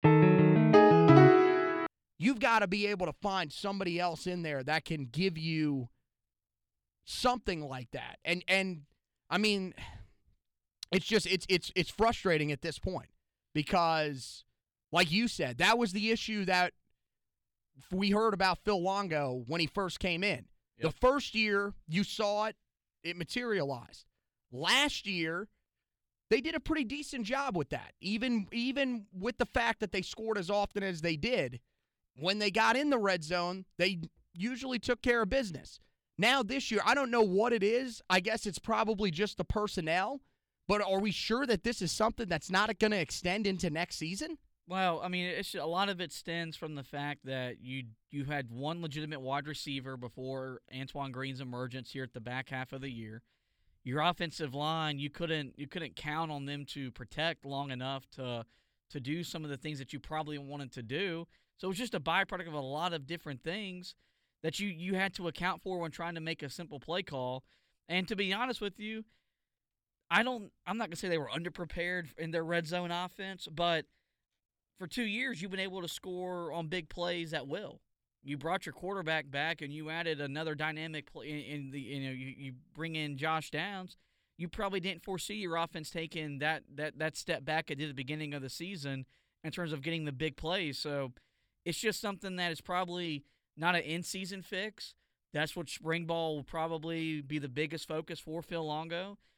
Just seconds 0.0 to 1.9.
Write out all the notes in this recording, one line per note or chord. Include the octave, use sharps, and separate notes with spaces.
D#3 A4
F#3
D#3
A3
D#4 G#4
E3
C#3 E4
F#4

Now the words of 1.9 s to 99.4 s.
You've got to be able to find somebody else in there that can give you something like that. And and I mean it's just it's it's it's frustrating at this point because like you said, that was the issue that we heard about Phil Longo when he first came in. Yep. The first year you saw it, it materialized. Last year, they did a pretty decent job with that. Even even with the fact that they scored as often as they did, when they got in the red zone, they usually took care of business. Now this year, I don't know what it is. I guess it's probably just the personnel, but are we sure that this is something that's not going to extend into next season? Well, I mean, it's a lot of it stems from the fact that you you had one legitimate wide receiver before Antoine Green's emergence here at the back half of the year. Your offensive line, you couldn't you couldn't count on them to protect long enough to to do some of the things that you probably wanted to do. So it was just a byproduct of a lot of different things that you you had to account for when trying to make a simple play call. And to be honest with you, I don't I'm not to say they were underprepared in their red zone offense, but for 2 years you've been able to score on big plays at will. You brought your quarterback back and you added another dynamic play in, in the you know you, you bring in Josh Downs. You probably didn't foresee your offense taking that that that step back at the beginning of the season in terms of getting the big plays. So it's just something that is probably not an in-season fix. That's what spring ball will probably be the biggest focus for Phil Longo